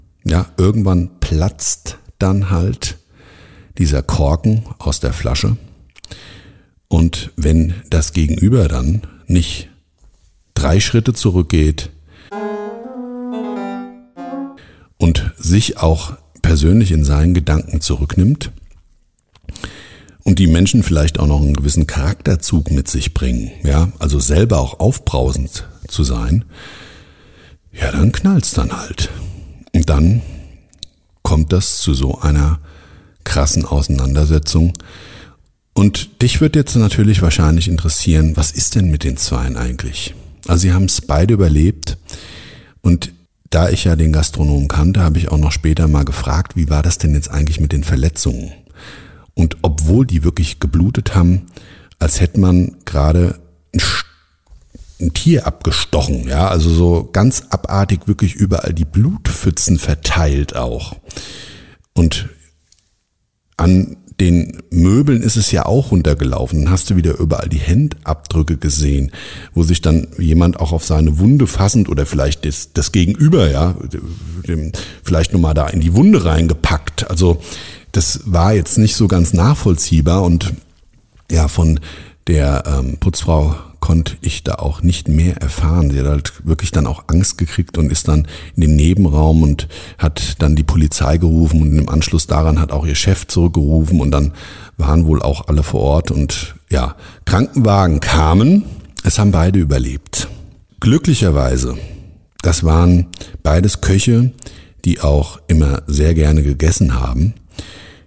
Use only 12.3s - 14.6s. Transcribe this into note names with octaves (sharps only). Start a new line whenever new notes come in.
G#3 A3
A#3
C4
B3
A3
G#3
G3
F3 C#4
C4
C#4